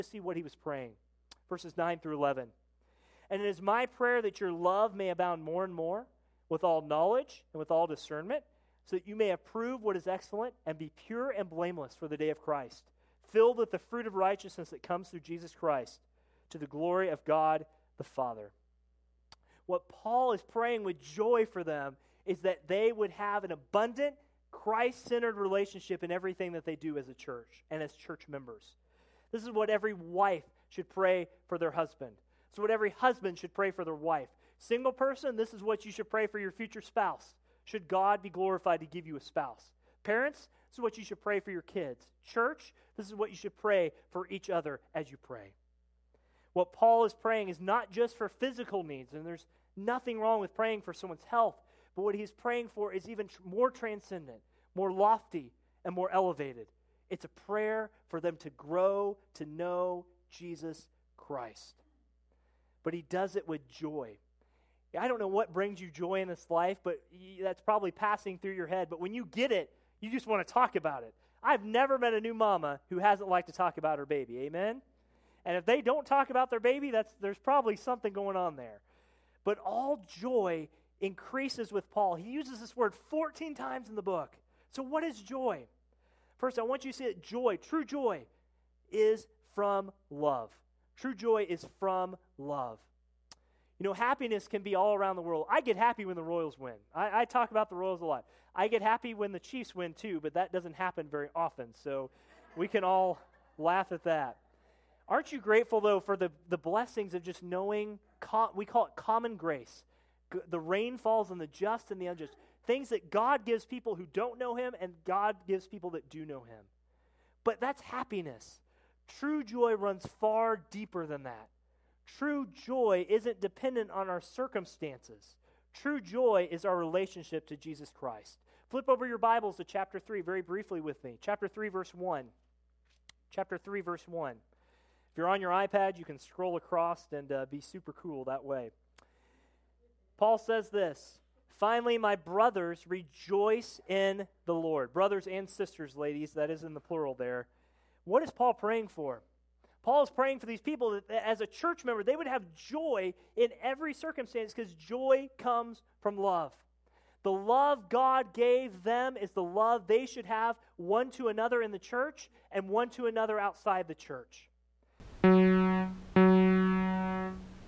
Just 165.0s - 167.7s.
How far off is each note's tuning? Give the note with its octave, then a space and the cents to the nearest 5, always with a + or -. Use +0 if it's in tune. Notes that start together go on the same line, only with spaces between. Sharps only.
F#3 +15
F#3 +20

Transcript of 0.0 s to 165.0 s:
to see what he was praying. Verses 9 through 11. And it is my prayer that your love may abound more and more with all knowledge and with all discernment, so that you may approve what is excellent and be pure and blameless for the day of Christ filled with the fruit of righteousness that comes through Jesus Christ, to the glory of God the Father. What Paul is praying with joy for them is that they would have an abundant, Christ centered relationship in everything that they do as a church and as church members. This is what every wife should pray for their husband. Is what every husband should pray for their wife. Single person, this is what you should pray for your future spouse. Should God be glorified to give you a spouse? Parents, this is what you should pray for your kids. Church, this is what you should pray for each other as you pray. What Paul is praying is not just for physical needs, and there's nothing wrong with praying for someone's health, but what he's praying for is even more transcendent, more lofty, and more elevated. It's a prayer for them to grow to know Jesus Christ. But he does it with joy. I don't know what brings you joy in this life, but that's probably passing through your head. But when you get it, you just want to talk about it. I've never met a new mama who hasn't liked to talk about her baby. Amen? And if they don't talk about their baby, that's, there's probably something going on there. But all joy increases with Paul. He uses this word 14 times in the book. So, what is joy? First, I want you to see that joy, true joy, is from love. True joy is from love. You know, happiness can be all around the world. I get happy when the Royals win. I, I, talk about the Royals a lot. I get happy when the Chiefs win too, but that doesn't happen very often. So we can all laugh at that. Aren't you grateful, though, for the, the blessings of just knowing, we call it common grace? The rain falls on the just and the unjust. Things that God gives people who don't know Him, and God gives people that do know Him. But that's happiness. True joy runs far deeper than that. True joy isn't dependent on our circumstances. True joy is our relationship to Jesus Christ. Flip over your Bibles to chapter 3 very briefly with me. Chapter 3, verse 1. Chapter 3, verse 1. If you're on your iPad, you can scroll across and uh, be super cool that way. Paul says this Finally, my brothers, rejoice in the Lord. Brothers and sisters, ladies, that is in the plural there. What is Paul praying for? Paul is praying for these people that as a church member, they would have joy in every circumstance because joy comes from love. The love God gave them is the love they should have one to another in the church and one to another outside the church.